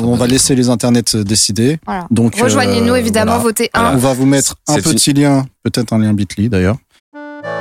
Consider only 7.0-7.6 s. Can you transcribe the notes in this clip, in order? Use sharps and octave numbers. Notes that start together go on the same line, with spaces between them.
D4
A2 E3 A3 D5